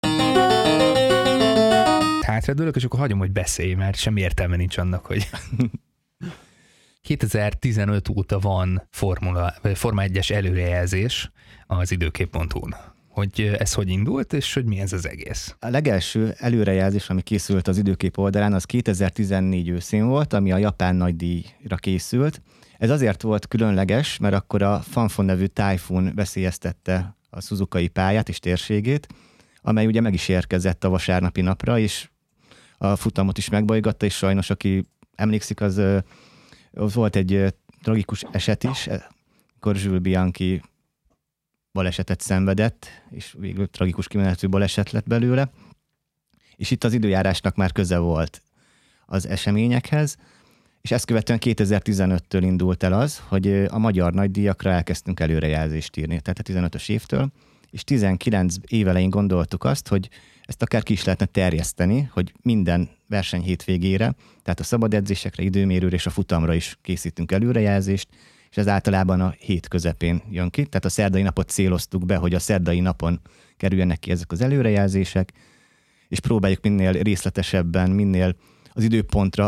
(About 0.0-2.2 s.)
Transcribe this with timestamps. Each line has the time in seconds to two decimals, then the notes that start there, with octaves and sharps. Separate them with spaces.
0.04 D#3
0.19 C4
0.35 F#4
0.50 A3
0.65 D#3
0.80 C4
0.95 C4
1.10 F#4
1.25 C4
1.40 A3
1.56 A3
1.71 F#4
1.86 D#4
2.01 D#4